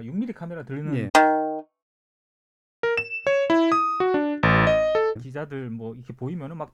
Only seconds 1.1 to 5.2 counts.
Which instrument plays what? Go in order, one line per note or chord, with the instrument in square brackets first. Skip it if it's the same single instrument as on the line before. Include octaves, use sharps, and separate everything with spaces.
[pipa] D#3
[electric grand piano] A#4
E7
C#5
E4
D#6
F#4
D4
A1
D#5
A4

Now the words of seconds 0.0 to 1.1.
6mm 카메라 들는 예.